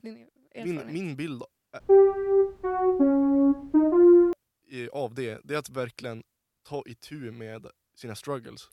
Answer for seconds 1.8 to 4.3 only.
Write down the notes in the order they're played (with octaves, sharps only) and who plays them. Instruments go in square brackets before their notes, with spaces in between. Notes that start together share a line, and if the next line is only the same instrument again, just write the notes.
[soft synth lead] G4
F#4
C#4
D#4
F4